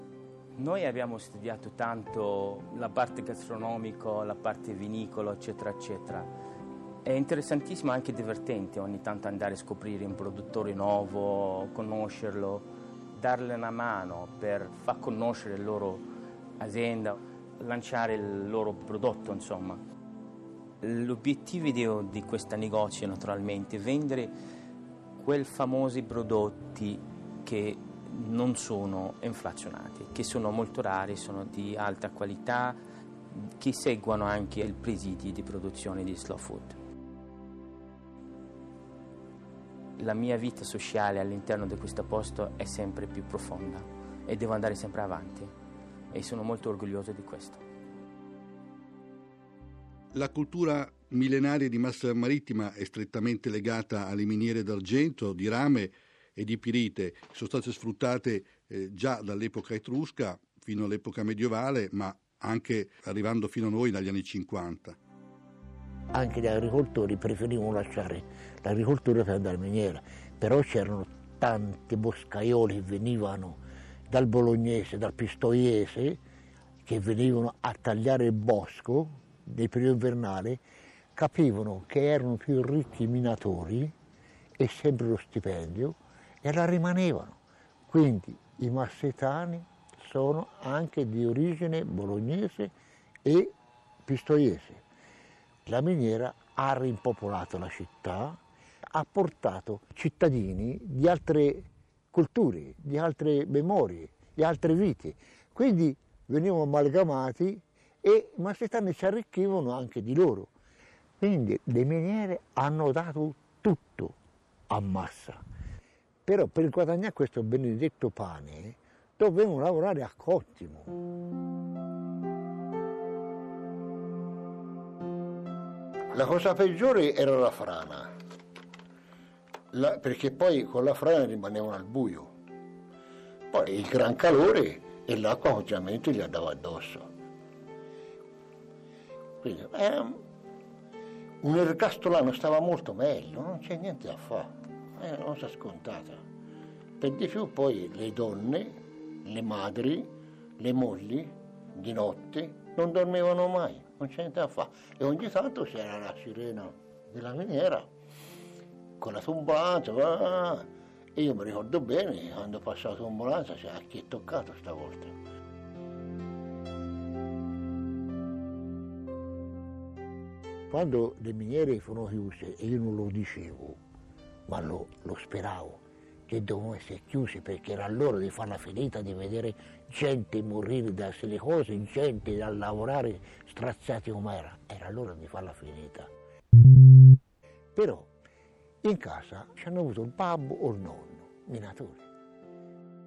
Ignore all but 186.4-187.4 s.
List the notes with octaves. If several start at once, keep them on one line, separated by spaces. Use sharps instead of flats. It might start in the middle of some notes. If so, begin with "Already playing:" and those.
A#2
C3
C3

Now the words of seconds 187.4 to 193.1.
Però in casa ci hanno avuto il babbo o il nonno, minatori.